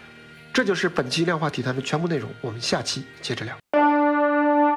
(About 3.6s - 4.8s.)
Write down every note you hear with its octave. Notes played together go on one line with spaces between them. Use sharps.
D4